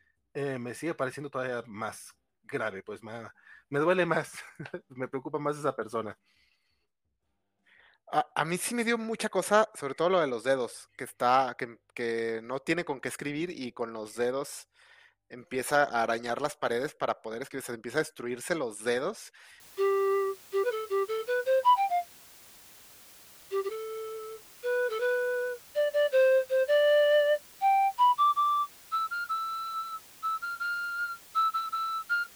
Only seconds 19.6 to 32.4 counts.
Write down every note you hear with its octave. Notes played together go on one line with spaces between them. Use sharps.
G4
G4
B4
A4
G4
A4
B4
C5
B5
G5
F5
G4
G4
A4
B4
A4
B4
D5
D5
C5
C5
D5
G5
B5
D6
D6
E6
F6
E6
E6
F6
F6
E6
E6
E6
F6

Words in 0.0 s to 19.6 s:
eh, me sigue pareciendo todavía más grave, pues más, me duele más, me preocupa más esa persona. A, a mí sí me dio mucha cosa, sobre todo lo de los dedos, que está, que, que no tiene con qué escribir y con los dedos empieza a arañar las paredes para poder escribir, se empieza a destruirse los dedos.